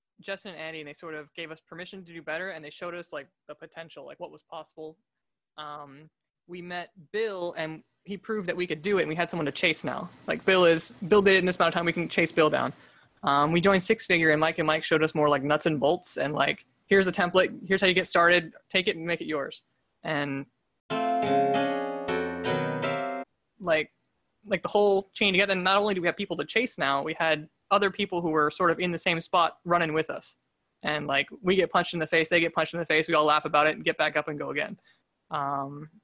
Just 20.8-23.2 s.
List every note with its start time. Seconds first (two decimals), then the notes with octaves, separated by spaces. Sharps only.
20.90 A3 C4 F4
21.22 C#3 F3 G#3
21.54 C#4 D4 G#4 D#5
22.08 F2 F#4 A4 G5
22.44 B2 D#3 F#3 B3 G5 A#5
22.82 F#3 C4 G4 E5 F5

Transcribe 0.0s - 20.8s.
Justin and Andy, and they sort of gave us permission to do better, and they showed us like the potential, like what was possible. Um, we met Bill, and he proved that we could do it, and we had someone to chase now. Like Bill is, Bill did it in this amount of time. We can chase Bill down. Um, we joined Six Figure, and Mike and Mike showed us more like nuts and bolts and like here's a template, here's how you get started, take it and make it yours. And